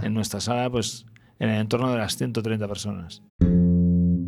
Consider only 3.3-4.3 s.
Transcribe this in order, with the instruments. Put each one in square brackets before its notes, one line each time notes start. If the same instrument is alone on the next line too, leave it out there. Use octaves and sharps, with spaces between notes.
[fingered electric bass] F2